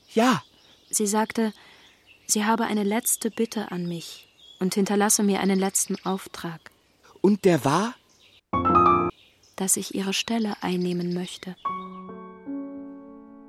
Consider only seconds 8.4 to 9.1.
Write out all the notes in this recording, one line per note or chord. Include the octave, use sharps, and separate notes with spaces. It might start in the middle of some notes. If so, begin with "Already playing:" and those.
F2 C#6
E6
F3
D#6
D6